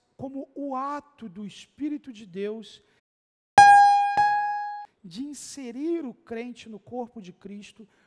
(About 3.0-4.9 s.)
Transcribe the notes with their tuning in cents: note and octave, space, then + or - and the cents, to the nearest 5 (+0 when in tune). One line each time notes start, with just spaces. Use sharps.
G#5 -45
G#5 -10